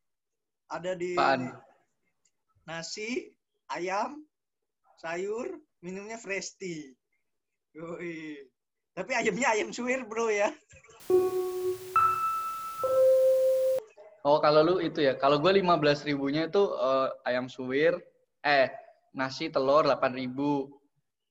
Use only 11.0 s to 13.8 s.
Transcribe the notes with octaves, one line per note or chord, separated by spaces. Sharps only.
F#4
E6
C5